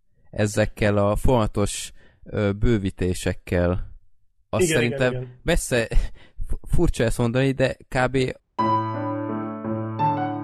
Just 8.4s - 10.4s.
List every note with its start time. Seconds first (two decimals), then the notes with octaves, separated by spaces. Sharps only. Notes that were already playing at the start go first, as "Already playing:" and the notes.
8.59 A2 B5
8.94 D4
9.29 A3
9.64 A2
9.99 D3 A5
10.17 F#5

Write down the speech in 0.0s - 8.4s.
ezekkel a folyamatos ö, bővítésekkel. Azt igen, szerintem igen, igen. messze furcsa ezt mondani, de kb.